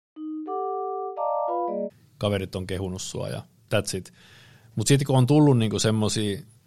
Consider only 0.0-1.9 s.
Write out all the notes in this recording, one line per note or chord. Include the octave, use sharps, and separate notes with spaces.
D#4
G4 A4 F#5 D6
D5 D#5 F5 A5 A#5 D6
F4 B4 F5 B5
G3 A#3 G#4 D5 D#5